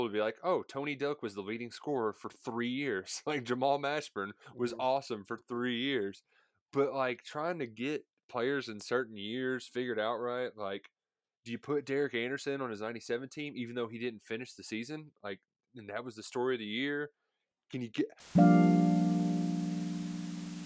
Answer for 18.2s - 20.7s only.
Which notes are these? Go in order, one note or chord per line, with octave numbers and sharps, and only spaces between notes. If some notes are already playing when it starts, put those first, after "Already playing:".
F3 G3 A#3 D4 D5 F5